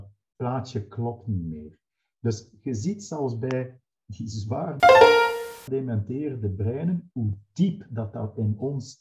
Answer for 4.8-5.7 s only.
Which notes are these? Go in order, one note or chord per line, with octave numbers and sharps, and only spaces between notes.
F5
C5
A5
A#4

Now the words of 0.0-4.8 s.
het plaatje klopt niet meer. Dus je ziet zelfs bij die zwaar